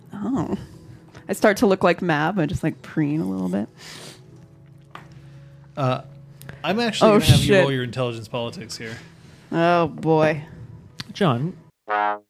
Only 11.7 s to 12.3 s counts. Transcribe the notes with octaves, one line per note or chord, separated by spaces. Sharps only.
G#2